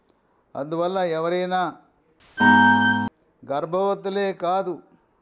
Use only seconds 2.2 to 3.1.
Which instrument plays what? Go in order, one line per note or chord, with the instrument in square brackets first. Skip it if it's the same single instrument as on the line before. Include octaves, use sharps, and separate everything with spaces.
[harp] G#2 B3 A#5 [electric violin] G6